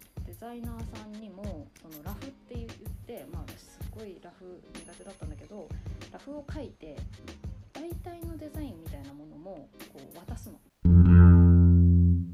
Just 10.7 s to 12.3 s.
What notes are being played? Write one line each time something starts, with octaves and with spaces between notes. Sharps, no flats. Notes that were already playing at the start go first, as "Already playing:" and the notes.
F2
F2